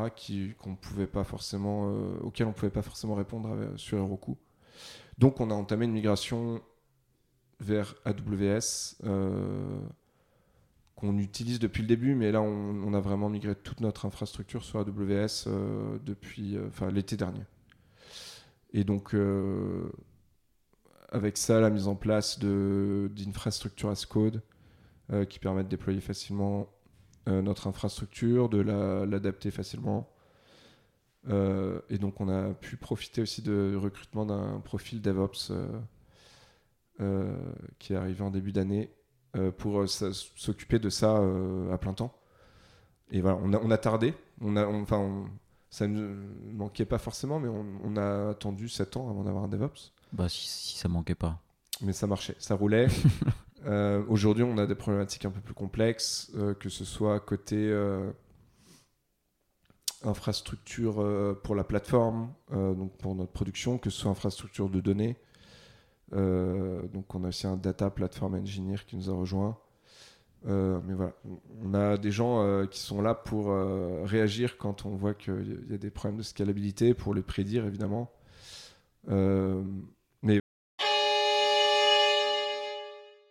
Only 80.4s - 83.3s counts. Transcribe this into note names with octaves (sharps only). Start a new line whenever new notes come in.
G#4 D5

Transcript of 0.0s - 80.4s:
qui, qu'on pouvait pas forcément, euh, auxquels on pouvait pas forcément répondre sur Heroku. Donc on a entamé une migration vers AWS euh, qu'on utilise depuis le début, mais là on, a vraiment migré toute notre infrastructure sur AWS euh, depuis enfin, l'été dernier. Et donc avec ça, la mise en place d'infrastructures as code qui permettent de déployer facilement euh, notre infrastructure, de l'adapter facilement. Euh, et donc on a pu profiter aussi de recrutement d'un profil DevOps euh, qui est arrivé en début d'année pour s'occuper de ça à plein temps. Et voilà, on a, on a tardé, on a, enfin, ça ne manquait pas forcément, mais on, a attendu 7 ans avant d'avoir un DevOps. Bah si, si ça manquait pas. Mais ça marchait, ça roulait. Euh, aujourd'hui, on a des problématiques un peu plus complexes, euh, que ce soit côté euh, infrastructure pour la plateforme, donc pour notre production, que ce soit infrastructure de données. donc, on a aussi un data platform engineer qui nous a rejoint. mais voilà, on a des gens qui sont là pour réagir quand on voit qu'il y a des problèmes de scalabilité, pour les prédire évidemment. mais